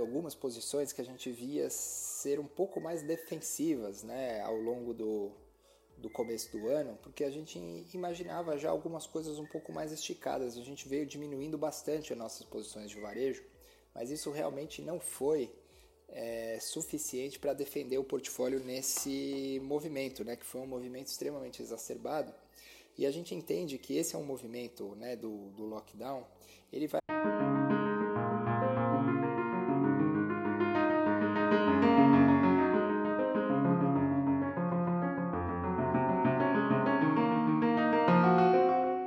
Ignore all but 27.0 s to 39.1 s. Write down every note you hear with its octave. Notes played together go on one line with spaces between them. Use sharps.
D#4
G#3
C#3
D#4
G#3
D#4
G#3
A#2
G#3
A#2
C4
A#2
C#3
F4
A#3
F4
F#3
C#3
G#2
D#3
G#2
F4
G#2
F4
D#4
D#4
G#2
G#3
D#4
G#3
F#2
A#3
C#3
F#2
F#2
F#3
D#4
G#3
D#4
D#4
C4
G#3
C#3
F3
C#3
F#2
C#3
F#2
C#4
F3
F3
F3
C#4
F3
F2
F2
F#3
C3
C3
F#3
C3
C#4
G#3
C3
C#4
D#3
A#3
D#3
D#3
A#3
D#4
A#3
F3
F#4
F#4
C4
F#4
F#4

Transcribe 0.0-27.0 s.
algumas posições que a gente via ser um pouco mais defensivas né, ao longo do, do começo do ano, porque a gente imaginava já algumas coisas um pouco mais esticadas. A gente veio diminuindo bastante as nossas posições de varejo, mas isso realmente não foi é, suficiente para defender o portfólio nesse movimento, né, que foi um movimento extremamente exacerbado. E a gente entende que esse é um movimento né, do, do lockdown, ele vai